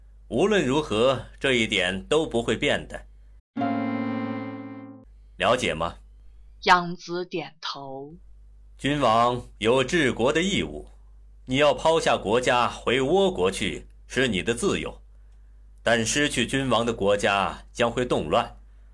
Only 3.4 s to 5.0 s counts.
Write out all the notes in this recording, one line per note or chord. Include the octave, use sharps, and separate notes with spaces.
A2 A#3 C4 C#4 F5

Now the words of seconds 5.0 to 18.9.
了解吗？杨子点头。君王有治国的义务，你要抛下国家回倭国去是你的自由，但失去君王的国家将会动乱，